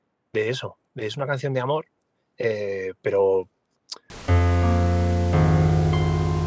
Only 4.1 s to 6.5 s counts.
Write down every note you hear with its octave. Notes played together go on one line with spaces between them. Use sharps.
F2
A#3
G#1
C6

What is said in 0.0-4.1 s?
de, eso, es una canción de amor, eh, pero,